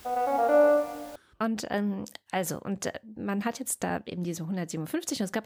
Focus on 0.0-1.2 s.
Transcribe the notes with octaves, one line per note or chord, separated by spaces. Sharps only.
B3
B3
C#4
A#3
D4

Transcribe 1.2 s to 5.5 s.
Und ähm, also, und äh, man hat jetzt da eben diese 157 und es gab